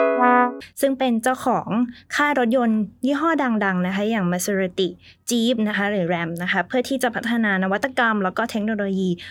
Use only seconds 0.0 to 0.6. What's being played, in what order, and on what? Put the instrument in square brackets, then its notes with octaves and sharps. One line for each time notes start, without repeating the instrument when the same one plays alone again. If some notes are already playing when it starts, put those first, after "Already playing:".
Already playing: [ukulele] C#4 G#4 B4 E5
[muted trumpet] B3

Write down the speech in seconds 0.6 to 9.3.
ซึ่งเป็นเจ้าของค่ายรถยนต์ยี่ห้อ ดังๆนะคะอย่าง Maserati Jeep นะคะหรือ Ram นะคะเพื่อที่จะพัฒนานวัตกรรม แล้วก็เทคโนโลยี